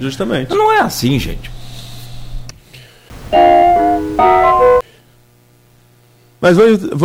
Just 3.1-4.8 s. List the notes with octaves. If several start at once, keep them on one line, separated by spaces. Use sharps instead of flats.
D4 F4 B4 D#5 F5 G5 F7
D#4 G#4 B4
F#4 A#4 E5 F#5 A#5 D#6
D#5 C6
B4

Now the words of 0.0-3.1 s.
Justamente. Não é assim, gente.